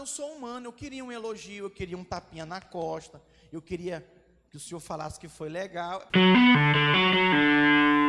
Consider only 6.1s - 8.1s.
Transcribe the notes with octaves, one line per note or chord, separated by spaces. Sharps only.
F#3
B3
D3
D3
F#3
F#3
D3